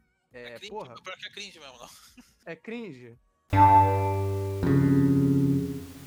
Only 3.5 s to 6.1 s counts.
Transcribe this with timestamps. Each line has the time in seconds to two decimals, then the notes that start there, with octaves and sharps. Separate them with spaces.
3.53 G2 D4
4.63 F2 C#3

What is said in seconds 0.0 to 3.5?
É, cringe, porra. Pior que é cringe mesmo, não. É Cringe.